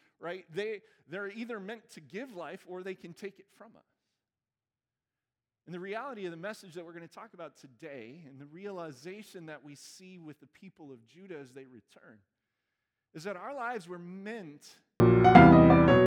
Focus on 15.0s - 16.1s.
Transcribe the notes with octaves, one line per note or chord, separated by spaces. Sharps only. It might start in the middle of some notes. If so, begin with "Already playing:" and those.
Already playing: A#1 A#2 F#3
F#5
E2 C3 E3 G3 F5
D#5
D5
B2 F#3 C#5